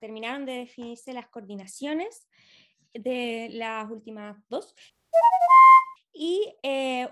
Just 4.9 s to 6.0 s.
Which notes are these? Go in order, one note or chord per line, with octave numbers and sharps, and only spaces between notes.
E5
A#5
F#5
F5
C6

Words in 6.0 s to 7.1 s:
y eh,